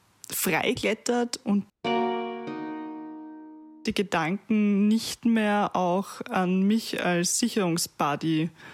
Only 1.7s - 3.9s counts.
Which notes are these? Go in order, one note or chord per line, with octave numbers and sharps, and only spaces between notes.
A#3 F#4 D5
D#4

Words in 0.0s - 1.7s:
freiklettert und